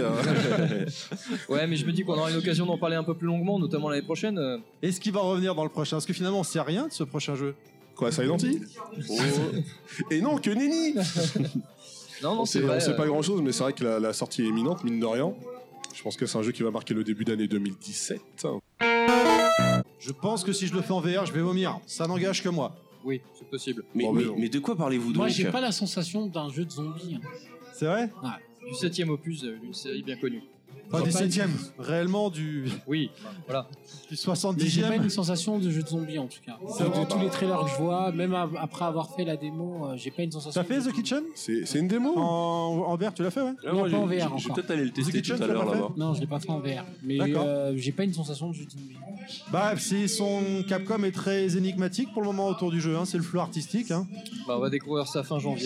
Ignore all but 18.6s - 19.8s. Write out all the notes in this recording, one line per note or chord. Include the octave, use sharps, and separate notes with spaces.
A#3 A#4
B3
E4 A4
E5
B1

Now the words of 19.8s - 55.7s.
Je pense que si je le fais en VR, je vais vomir. Ça n'engage que moi. Oui, c'est possible. Mais, Bon, mais, mais non. mais de quoi parlez-vous donc Moi, j'ai pas la sensation d'un jeu de zombies. C'est vrai? Du septième opus euh, d'une série bien connue. Pas du pas 7 Réellement du, Oui, voilà. du Mais j'ai pas 70e. une sensation de jeu de zombies en tout cas. De, de tous les trailers que je vois, même a- après avoir fait la démo, euh, j'ai pas une sensation. T'as fait de- The Kitchen C'est une démo en, en VR, tu l'as fait, ouais? Non, pas en VR j'ai- Je vais peut-être aller le tester Kitchen, tout à l'heure là-bas. Non, je l'ai pas fait en VR. Mais D'accord. euh, j'ai pas une sensation de jeu de zombies. Bah, c'est son Capcom est très énigmatique pour le moment autour du jeu. Hein. C'est le flou artistique. Hein. Bah, on va découvrir ça fin janvier.